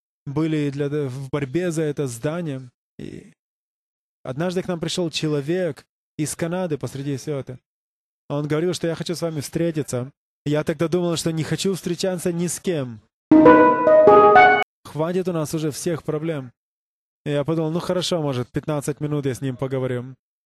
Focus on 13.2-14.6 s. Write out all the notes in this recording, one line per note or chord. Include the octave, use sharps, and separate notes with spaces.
D#4
B4
D#5
G#4
F#5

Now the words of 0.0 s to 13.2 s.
были для, в борьбе за это здание, и однажды к нам пришел человек из Канады посреди всего этого. Он говорил, что я хочу с вами встретиться. Я тогда думал, что не хочу встречаться ни с кем.